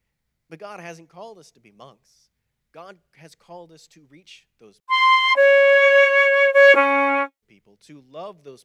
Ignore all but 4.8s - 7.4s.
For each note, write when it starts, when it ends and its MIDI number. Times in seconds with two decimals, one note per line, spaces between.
4.90 5.33 84
5.37 6.52 73
6.53 6.74 73
6.75 7.22 61